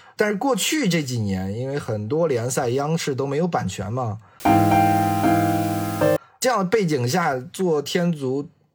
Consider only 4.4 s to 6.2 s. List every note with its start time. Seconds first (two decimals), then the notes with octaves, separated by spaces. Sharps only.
4.45 G#2 E3 F5 G5
4.71 F5 G5
5.23 G#2 E3 F5 G5
6.01 D#3 C5 D5